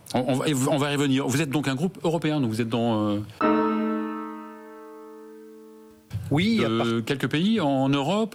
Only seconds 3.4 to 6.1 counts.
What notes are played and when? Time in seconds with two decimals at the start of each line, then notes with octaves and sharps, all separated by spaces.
3.41 A3 D#4 E6